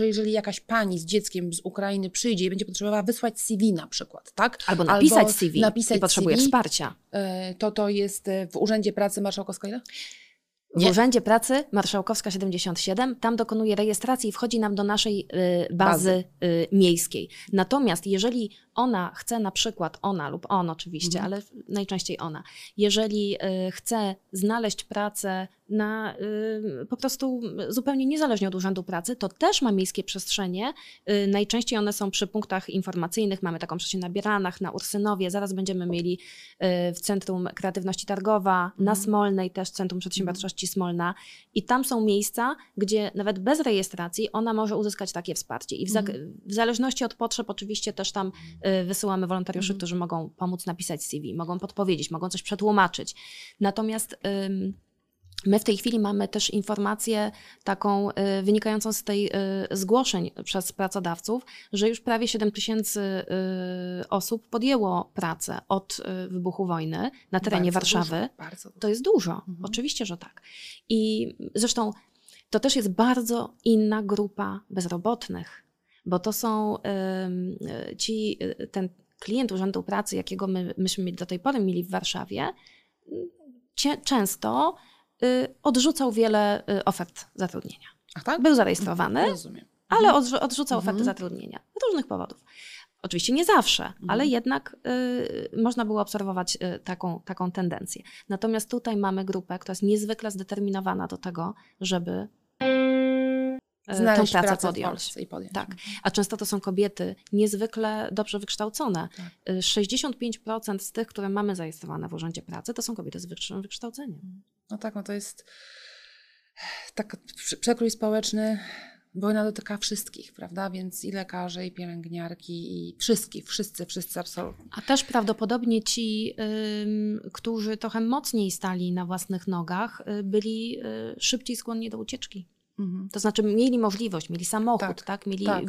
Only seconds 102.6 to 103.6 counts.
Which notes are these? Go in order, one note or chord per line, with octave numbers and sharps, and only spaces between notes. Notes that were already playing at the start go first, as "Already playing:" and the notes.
C4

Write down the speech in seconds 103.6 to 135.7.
y, Znaleźć tą pracę pracę podjąć. I podjąć. Tak. A często to są kobiety niezwykle dobrze wykształcone. Tak. Y, 65% z tych, które mamy zarejestrowane w Urzędzie Pracy, to są kobiety z wyższym wykształceniem. No tak, no to jest tak prze- przekrój społeczny. Wojna dotyka wszystkich, prawda? Więc i lekarzy, i pielęgniarki, i wszystkich, wszyscy, wszyscy absolutnie. A też prawdopodobnie ci, ym, którzy trochę mocniej stali na własnych nogach, y, byli y, szybciej skłonni do ucieczki. Mhm. To znaczy mieli możliwość, mieli samochód, Tak, tak, mieli tak.